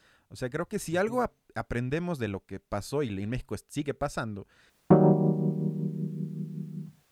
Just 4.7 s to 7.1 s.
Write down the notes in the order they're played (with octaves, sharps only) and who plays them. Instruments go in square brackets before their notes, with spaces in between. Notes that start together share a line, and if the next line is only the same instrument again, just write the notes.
[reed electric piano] D#3 F#3 G3 A#3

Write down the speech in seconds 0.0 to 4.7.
o sea, creo que si algo aprendemos de lo que pasó y en México sigue pasando,